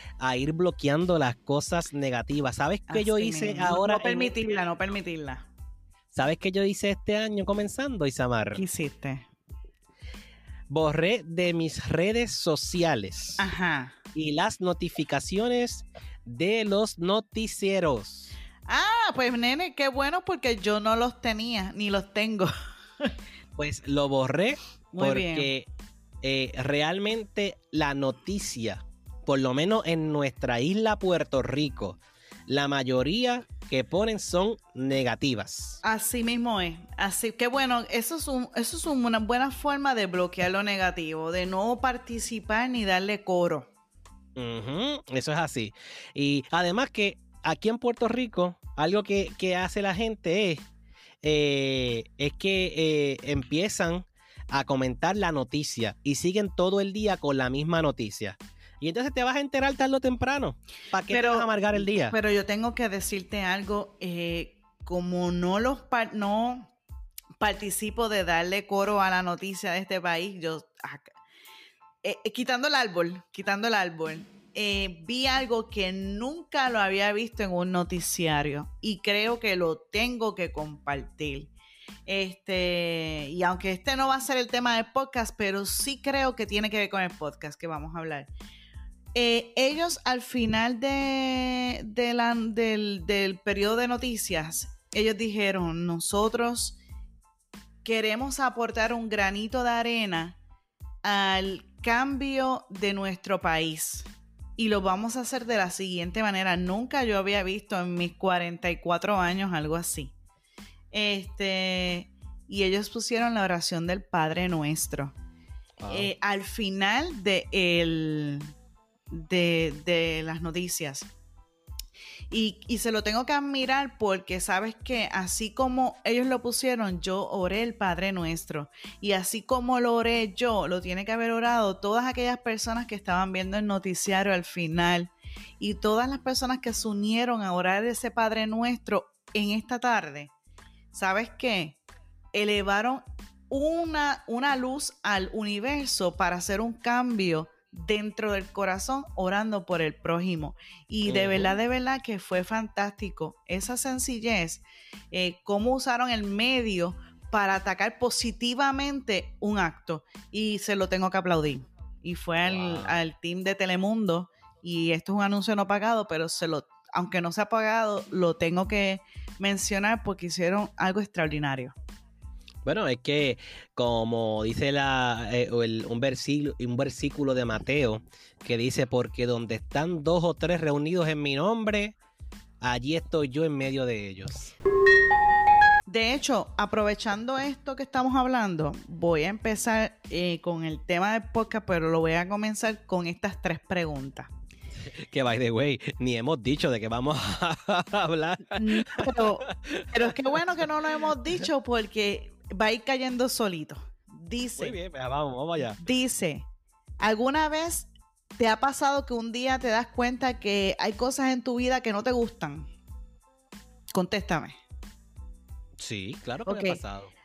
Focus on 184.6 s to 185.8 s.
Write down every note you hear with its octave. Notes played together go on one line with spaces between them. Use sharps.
G4
A#6
G#5
G#5
G#6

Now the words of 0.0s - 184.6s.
a ir bloqueando las cosas negativas. ¿Sabes qué yo hice ahora? No permitirla, no permitirla. ¿Sabes qué yo hice este año comenzando, Isamar? ¿Qué hiciste? Borré de mis redes sociales Ajá. Y las notificaciones de los noticieros. Ah, pues nene, qué bueno porque yo no los tenía ni los tengo. pues lo borré porque eh, realmente la noticia, por lo menos en nuestra isla Puerto Rico, la mayoría que ponen son negativas. Así mismo es. Así que bueno, eso es, eso es una buena forma de bloquear lo negativo, de no participar ni darle coro eso es así. Y además que aquí en Puerto Rico, algo que, hace la gente es eh, es que eh, empiezan a comentar la noticia y siguen todo el día con la misma noticia. Y entonces te vas a enterar tarde o temprano. ¿Para qué te vas a amargar el día? Pero yo tengo que decirte algo. Eh, como no los no participo de darle coro a la noticia de este país, yo eh, eh, quitando el árbol, quitando el árbol, vi algo que nunca lo había visto en un noticiario y creo que lo tengo que compartir. Este, y aunque este no va a ser el tema del podcast, pero sí creo que tiene que ver con el podcast que vamos a hablar. Eh, ellos al final de, del, del periodo de noticias, ellos dijeron, nosotros queremos aportar un granito de arena al cambio de nuestro país. Y lo vamos a hacer de la siguiente manera. Nunca yo había visto en mis 44 años algo así. Este, y ellos pusieron la oración del Padre Nuestro. Eh, al final de, de, las noticias. Y, se lo tengo que admirar porque sabes que así como ellos lo pusieron, yo oré el Padre Nuestro. Y así como lo oré yo, lo tiene que haber orado todas aquellas personas que estaban viendo el noticiario al final. Y todas las personas que se unieron a orar ese Padre Nuestro en esta tarde ¿sabes qué? Elevaron una, una luz al universo para hacer un cambio dentro del corazón orando por el prójimo. Y de verdad, de verdad que fue fantástico esa sencillez, eh, cómo usaron el medio para atacar positivamente un acto. Y se lo tengo que aplaudir. Y fue al, al, team de Telemundo. Y esto es un anuncio no pagado, pero se lo aunque no se ha pagado, lo tengo que mencionar porque hicieron algo extraordinario. Bueno, es que como dice la, eh, un, versículo, un versículo de Mateo que dice, porque donde están dos o tres reunidos en mi nombre, allí estoy yo en medio de ellos.